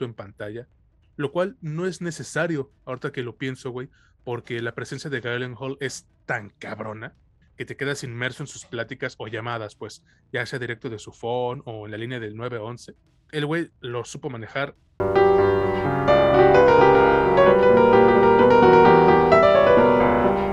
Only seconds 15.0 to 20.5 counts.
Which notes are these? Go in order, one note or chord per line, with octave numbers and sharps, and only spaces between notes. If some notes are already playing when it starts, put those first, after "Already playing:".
Already playing: G2 F#3 G3
F#3 G4
G2
F#3
C#3
C#2 D5
C#3 F#4
G4
C#2 B4
A#4
C#3 G4
A#4
C#2
F#3
C#5
G3 B4
B4
A#2
A#4
A#2 G4
G4
G3
A#4
B2 B4
A#4
E2 F#4
A#4
E2 G4
E2 G4
G3 E5
D5
C#2 C#5
B4
B2 A#4
C#2
G3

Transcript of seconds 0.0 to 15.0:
en pantalla lo cual no es necesario, ahorita que lo pienso, güey, porque la presencia de Galen Hall es tan cabrona que te quedas inmerso en sus pláticas o llamadas, pues, ya sea directo de su phone o en la línea del 911. El güey lo supo manejar